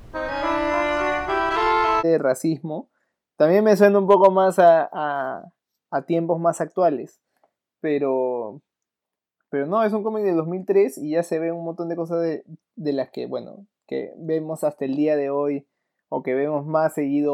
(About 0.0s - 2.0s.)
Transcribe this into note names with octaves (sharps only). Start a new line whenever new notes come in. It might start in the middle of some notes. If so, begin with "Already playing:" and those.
C4 D#4
C#4
D4 E4
F4
F#4
E4 G4
E4
F4 A4
E4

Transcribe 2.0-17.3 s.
de racismo, también me suena un poco más a, a, tiempos más actuales. Pero, pero no, es un cómic de 2003 y ya se ve un montón de cosas de, de las que, bueno, que vemos hasta el día de hoy o que vemos más seguido